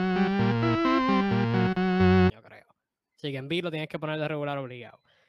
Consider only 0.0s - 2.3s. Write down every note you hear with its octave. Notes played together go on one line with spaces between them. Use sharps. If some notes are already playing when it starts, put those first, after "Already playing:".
Already playing: F#3
G3
A#2
E4
C4
G3
A#2
F#3
F#3
F#2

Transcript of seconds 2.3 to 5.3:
yo creo. Así que Embiid lo tienes que poner de regular obligado.